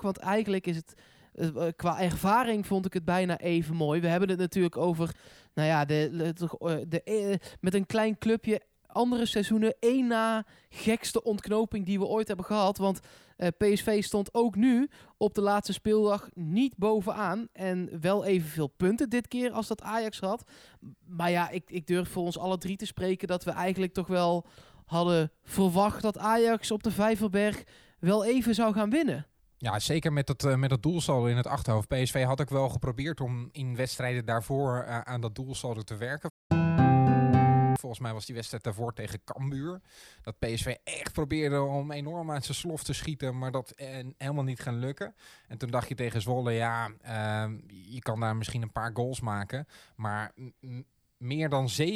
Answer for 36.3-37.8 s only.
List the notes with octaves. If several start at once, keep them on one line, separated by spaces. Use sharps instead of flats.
E3
C3
B3
C3